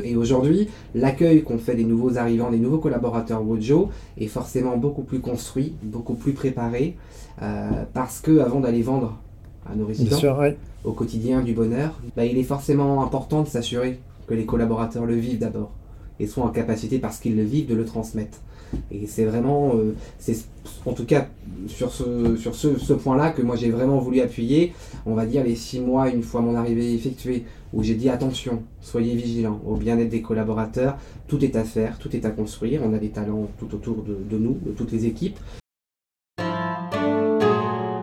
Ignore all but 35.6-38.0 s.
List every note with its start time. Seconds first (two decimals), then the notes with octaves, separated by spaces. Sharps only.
36.38 F3 E4
36.92 A3 D4
37.40 A#2 F#3 G#4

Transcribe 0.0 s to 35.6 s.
Et aujourd'hui, l'accueil qu'on fait des nouveaux arrivants, des nouveaux collaborateurs Wojo est forcément beaucoup plus construit, beaucoup plus préparé, euh, parce que avant d'aller vendre à nos résidents au quotidien du bonheur, bah, il est forcément important de s'assurer que les collaborateurs le vivent d'abord et soient en capacité, parce qu'ils le vivent, de le transmettre. Et c'est vraiment, euh, c'est en tout cas sur ce, sur ce, ce point-là que moi j'ai vraiment voulu appuyer, on va dire les six mois, une fois mon arrivée effectuée, où j'ai dit attention, soyez vigilants au bien-être des collaborateurs, tout est à faire, tout est à construire, on a des talents tout autour de, nous, de toutes les équipes,